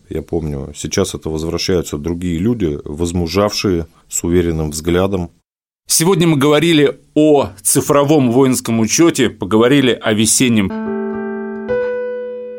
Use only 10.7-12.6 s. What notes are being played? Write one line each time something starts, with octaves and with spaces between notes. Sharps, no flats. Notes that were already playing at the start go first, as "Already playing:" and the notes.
Already playing: A3
G4
G4
B4